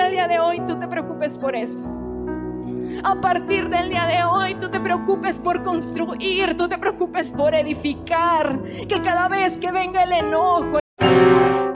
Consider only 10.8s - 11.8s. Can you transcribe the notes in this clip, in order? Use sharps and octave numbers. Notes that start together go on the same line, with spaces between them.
A#1 C3 F#3 C4 F#4 G4 F7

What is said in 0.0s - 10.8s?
del día de hoy tú te preocupes por eso a partir del día de hoy tú te preocupes por construir, tú te preocupes por edificar. Que cada vez que venga el enojo,